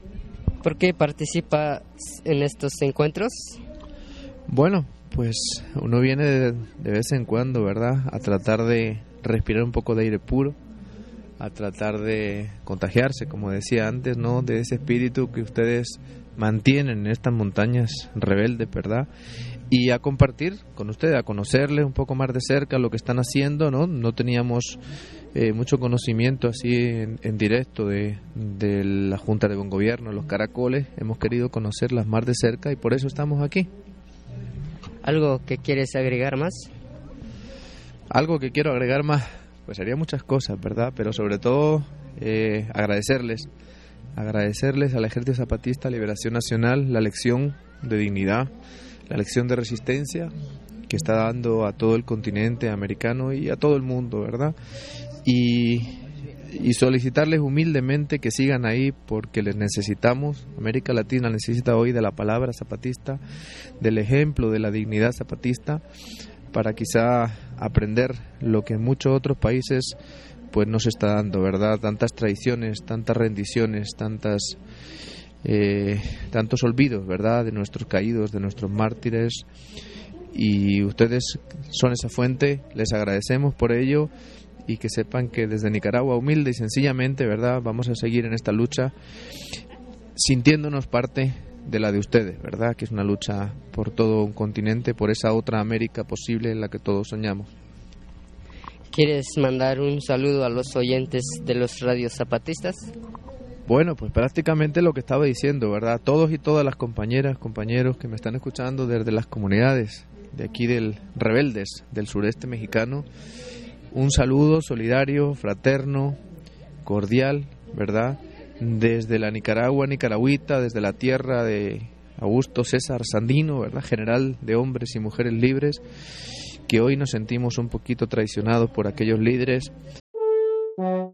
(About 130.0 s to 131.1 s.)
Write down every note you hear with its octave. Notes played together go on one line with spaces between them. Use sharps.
A4
F#3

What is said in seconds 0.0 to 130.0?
¿Por qué participa en estos encuentros? Bueno, pues uno viene de, de, vez en cuando, ¿verdad? A tratar de respirar un poco de aire puro, a tratar de contagiarse, como decía antes, ¿no? De ese espíritu que ustedes mantienen en estas montañas rebeldes, ¿verdad? Y a compartir con ustedes, a conocerles un poco más de cerca lo que están haciendo, ¿no? No teníamos eh, mucho conocimiento así en, en directo de, de, la Junta de Buen Gobierno, los caracoles, hemos querido conocerlas más de cerca y por eso estamos aquí. ¿Algo que quieres agregar más? Algo que quiero agregar más, pues sería muchas cosas, ¿verdad? Pero sobre todo eh, agradecerles, agradecerles al Ejército Zapatista Liberación Nacional la lección de dignidad, la lección de resistencia que está dando a todo el continente americano y a todo el mundo, ¿verdad? y, solicitarles humildemente que sigan ahí porque les necesitamos. América Latina necesita hoy de la palabra zapatista, del ejemplo de la dignidad zapatista, para quizá aprender lo que en muchos otros países pues nos está dando, ¿verdad? Tantas traiciones, tantas rendiciones, tantas eh, tantos olvidos, ¿verdad? De nuestros caídos, de nuestros mártires. Y ustedes son esa fuente, les agradecemos por ello y que sepan que desde Nicaragua, humilde y sencillamente, ¿verdad? Vamos a seguir en esta lucha sintiéndonos parte de la de ustedes, ¿verdad? Que es una lucha por todo un continente, por esa otra América posible en la que todos soñamos. ¿Quieres mandar un saludo a los oyentes de los radios zapatistas? Bueno, pues prácticamente lo que estaba diciendo, ¿verdad? Todos y todas las compañeras, compañeros que me están escuchando desde las comunidades de aquí del Rebeldes, del sureste mexicano, un saludo solidario, fraterno, cordial, ¿verdad? Desde la Nicaragua nicaragüita, desde la tierra de Augusto César Sandino, ¿verdad? General de hombres y mujeres libres que hoy nos sentimos un poquito traicionados por aquellos líderes,